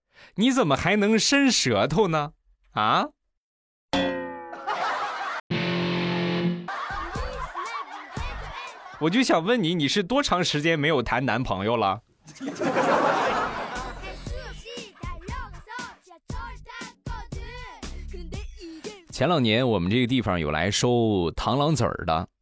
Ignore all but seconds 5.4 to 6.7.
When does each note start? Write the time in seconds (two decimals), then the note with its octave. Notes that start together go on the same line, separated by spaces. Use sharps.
5.52 F3 A3